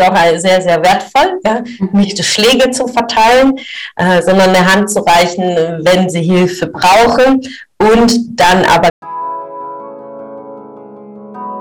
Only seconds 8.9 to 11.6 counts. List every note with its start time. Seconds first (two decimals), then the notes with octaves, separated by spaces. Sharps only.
9.02 E3 E4 G#4
9.21 C#3
9.41 E3
9.60 C#3
9.80 A3
9.99 C#3
10.19 A2
10.37 A2
10.57 G#3
10.76 G#3
10.96 G#3
11.15 A2
11.34 F#3 B3 D#4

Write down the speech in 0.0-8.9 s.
auch sehr, sehr wertvoll, ja? nicht Schläge zu verteilen, äh, sondern eine Hand zu reichen, wenn sie Hilfe brauchen. Und dann aber